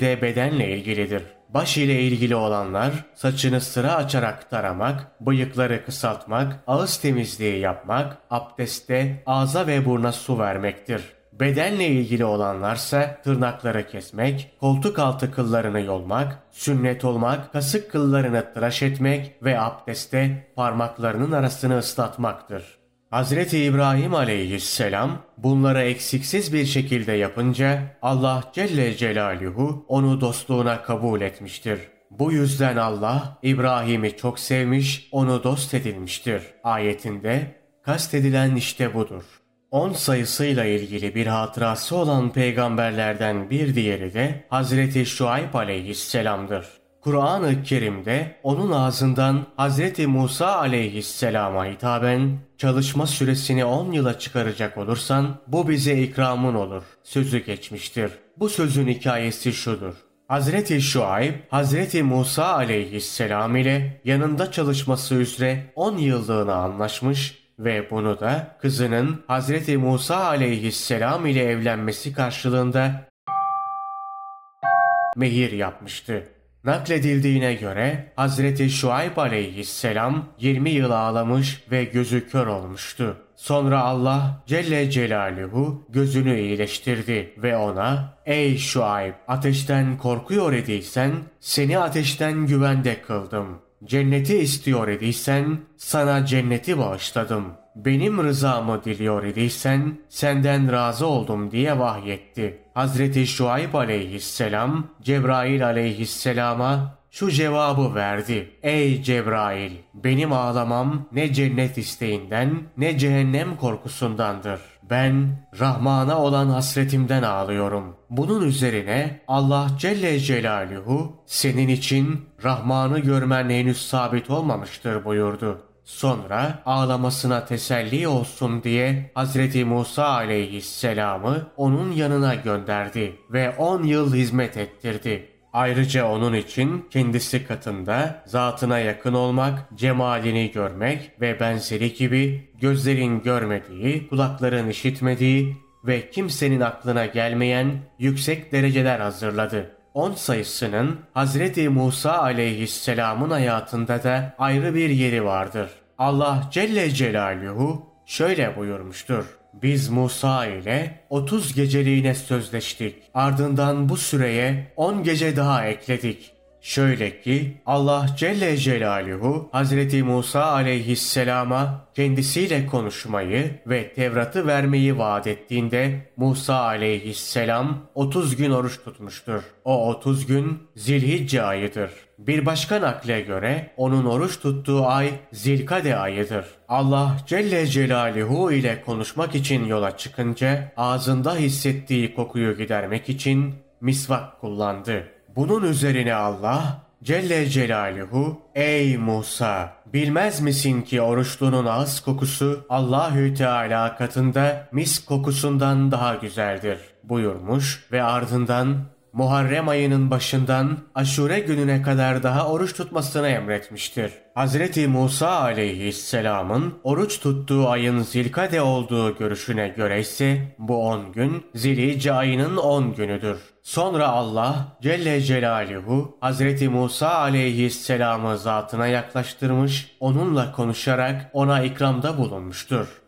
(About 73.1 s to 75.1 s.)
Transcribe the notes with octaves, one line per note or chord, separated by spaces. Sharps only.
G5 D6
F5 G5 C#6 G6